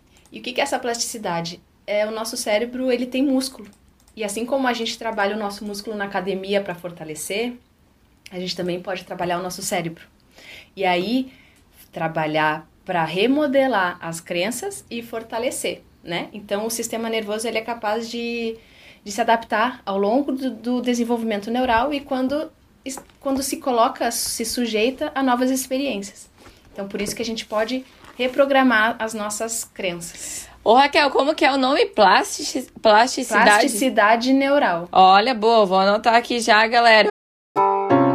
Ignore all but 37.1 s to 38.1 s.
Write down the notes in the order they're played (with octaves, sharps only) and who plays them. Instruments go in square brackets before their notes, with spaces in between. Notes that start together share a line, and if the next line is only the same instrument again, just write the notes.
[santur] G3 A4 D#6
[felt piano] C3 C#4 F4